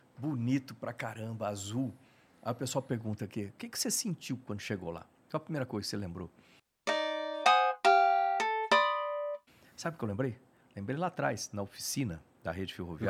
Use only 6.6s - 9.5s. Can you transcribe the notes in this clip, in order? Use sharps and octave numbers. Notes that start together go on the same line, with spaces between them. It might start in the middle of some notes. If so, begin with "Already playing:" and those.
D#4 D5
C5 F#5 G#5 D#6
G4 F5
A4
D5 B5 C6 D#6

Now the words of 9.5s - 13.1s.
Sabe o que eu lembrei? Lembrei lá atrás, na oficina da rede ferroviária.